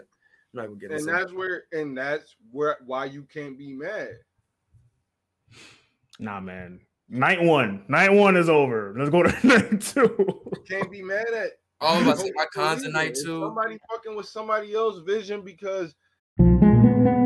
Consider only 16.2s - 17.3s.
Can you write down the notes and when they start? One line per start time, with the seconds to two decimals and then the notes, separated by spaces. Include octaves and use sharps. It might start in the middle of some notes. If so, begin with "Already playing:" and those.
16.39 B1 F3
16.62 G#3
16.73 A#2
16.83 B3
17.05 B3